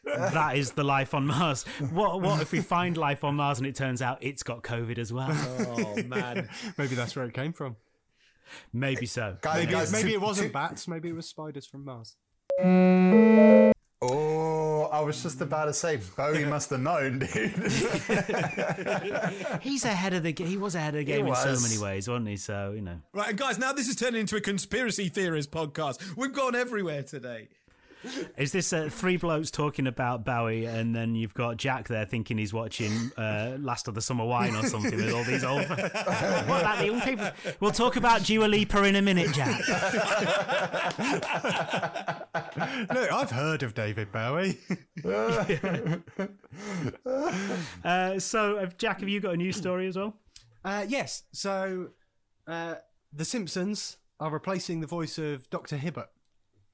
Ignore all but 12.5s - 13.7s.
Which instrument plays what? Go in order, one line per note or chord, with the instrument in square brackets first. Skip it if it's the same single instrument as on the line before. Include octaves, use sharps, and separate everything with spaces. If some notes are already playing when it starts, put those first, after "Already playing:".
Already playing: [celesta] C#5
[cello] F#3
[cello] A3 [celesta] A#4
[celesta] D#5
C5